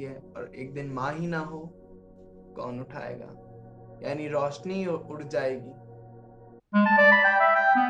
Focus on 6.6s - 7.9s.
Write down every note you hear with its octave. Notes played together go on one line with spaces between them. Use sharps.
G#3
A5
D5
B5
G5
E5
G5
B3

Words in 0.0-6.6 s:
है और एक दिन माँ ही ना हो, कौन उठाएगा? यानी रोशनी उड़ जाएगी।